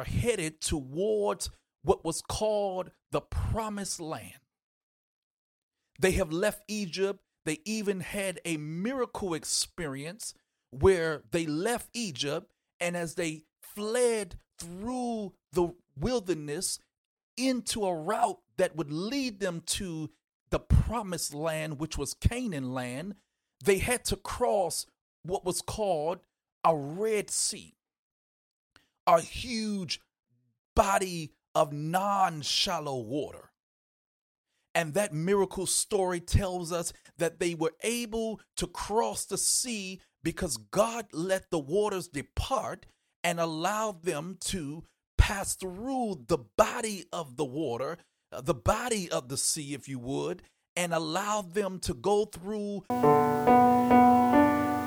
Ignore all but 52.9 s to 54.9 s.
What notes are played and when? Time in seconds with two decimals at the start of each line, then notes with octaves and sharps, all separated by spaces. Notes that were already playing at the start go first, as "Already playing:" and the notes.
Already playing: B3
53.03 D3
53.47 B3
53.91 B3
54.33 D4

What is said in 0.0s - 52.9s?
headed towards what was called the Promised Land. They have left Egypt. They even had a miracle experience where they left Egypt, and as they fled through the wilderness into a route that would lead them to the promised land, which was Canaan land, they had to cross what was called a Red Sea, a huge body of non shallow water. And that miracle story tells us that they were able to cross the sea because God let the waters depart and allowed them to pass through the body of the water, uh, the body of the sea, if you would, and allowed them to go through